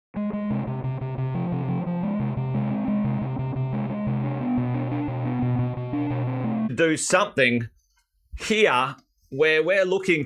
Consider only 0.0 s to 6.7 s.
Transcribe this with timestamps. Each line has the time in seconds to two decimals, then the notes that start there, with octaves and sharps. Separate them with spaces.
0.16 G#3
0.33 G#3
0.50 C3
0.67 C3
0.84 C3
1.01 C3
1.18 C3
1.35 F3
1.52 C3
1.68 F3
1.86 F3
2.03 G#3
2.19 C3
2.37 C3
2.54 G#3
2.71 C4
2.88 G#3
3.04 C3
3.21 C3
3.39 C3
3.56 C3
3.73 G#3
3.90 G#3
4.07 C3
4.24 D4
4.40 B3
4.57 B2
4.74 D4
4.91 D4
5.08 B2
5.25 B3
5.42 B2
5.59 B2
5.77 B2
5.93 D4
6.10 B2
6.27 C4
6.44 A3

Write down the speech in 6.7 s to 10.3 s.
do something here where we're looking